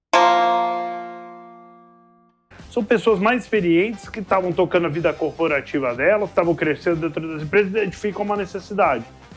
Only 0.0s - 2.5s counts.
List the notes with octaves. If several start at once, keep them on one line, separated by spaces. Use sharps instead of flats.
F3 A#3